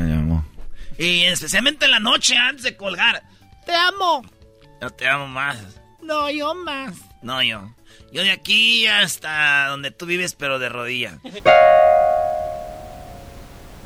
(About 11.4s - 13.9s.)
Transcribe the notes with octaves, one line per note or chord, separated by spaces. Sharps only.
C#5 D#5 F5 F#5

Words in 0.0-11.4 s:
Y especialmente en la noche antes de colgar. Te amo. Yo te amo más. No, yo más. No, yo. Yo de aquí hasta donde tú vives, pero de rodilla.